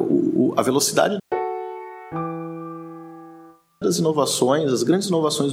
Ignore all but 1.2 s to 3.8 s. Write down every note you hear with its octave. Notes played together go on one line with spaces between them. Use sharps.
F#4 A4
E3 G5 D6